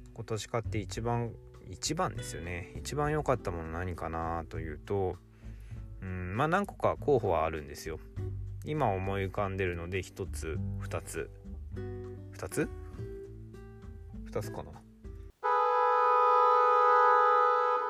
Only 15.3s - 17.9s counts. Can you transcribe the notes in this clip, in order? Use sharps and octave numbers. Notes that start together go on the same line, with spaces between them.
G#4 A4 B4